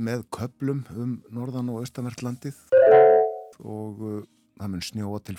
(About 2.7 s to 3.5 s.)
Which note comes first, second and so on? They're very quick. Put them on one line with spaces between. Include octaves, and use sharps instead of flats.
C5 C#5 E5 A4 F#5